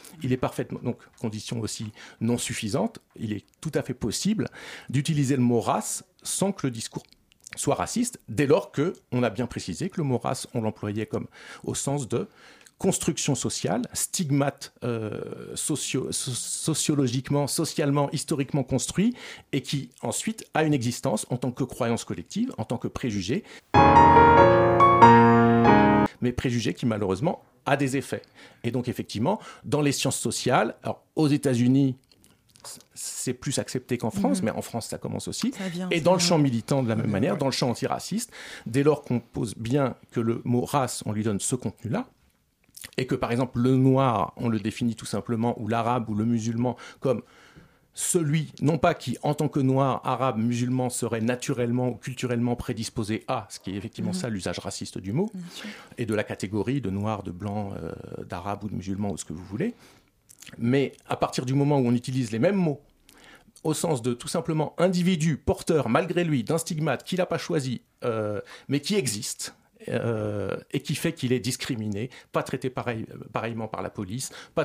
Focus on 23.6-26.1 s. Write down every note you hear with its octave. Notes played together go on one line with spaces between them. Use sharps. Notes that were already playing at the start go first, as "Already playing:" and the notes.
F1 D#2 D#3 C#4 G#5
A#5
A#4
A#2 F3 A#3 C#5
C#6
A#2 A#3 F4 A#5
D#2 C#3 G#3 D#4 G#5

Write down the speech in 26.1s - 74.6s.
mais préjugé qui malheureusement a des effets. Et donc effectivement, dans les sciences sociales, alors aux États-Unis, c'est plus accepté qu'en France, Mhm. mais en France, ça commence aussi. Ça vient, Et dans le champ militant, de la même manière, dans le champ antiraciste, dès lors qu'on pose bien que le mot race, on lui donne ce contenu-là, et que par exemple le noir, on le définit tout simplement, ou l'arabe ou le musulman, comme celui, non pas qui, en tant que noir, arabe, musulman, serait naturellement ou culturellement prédisposé à, ce qui est effectivement Mhm. ça l'usage raciste du mot, et de la catégorie de noir, de blanc, euh, d'arabe ou de musulman, ou ce que vous voulez. Mais à partir du moment où on utilise les mêmes mots, au sens de tout simplement individu porteur, malgré lui, d'un stigmate qu'il n'a pas choisi, euh, mais qui existe, euh, et qui fait qu'il est discriminé, pas traité pareil, pareillement par la police, pas